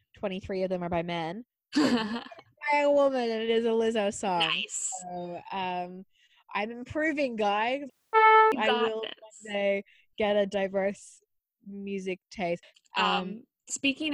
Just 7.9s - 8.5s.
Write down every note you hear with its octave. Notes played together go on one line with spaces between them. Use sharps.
A4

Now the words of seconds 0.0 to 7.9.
23 of them are by men. By a woman, and it is a Lizzo song. nice So, um, I'm improving, guys.